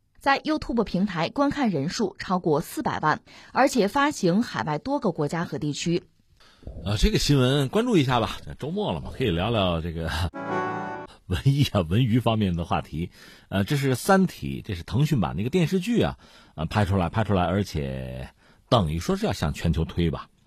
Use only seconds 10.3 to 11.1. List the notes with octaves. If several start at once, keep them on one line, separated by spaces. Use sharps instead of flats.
A2 E3 G3 C#4 E4
D4 F#4
A2 E3 G3